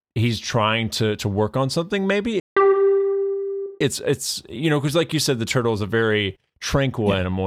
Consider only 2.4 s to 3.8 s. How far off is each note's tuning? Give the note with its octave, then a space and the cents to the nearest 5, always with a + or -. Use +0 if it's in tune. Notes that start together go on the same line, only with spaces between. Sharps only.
G4 +10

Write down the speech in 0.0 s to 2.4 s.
he's trying to to work on something maybe.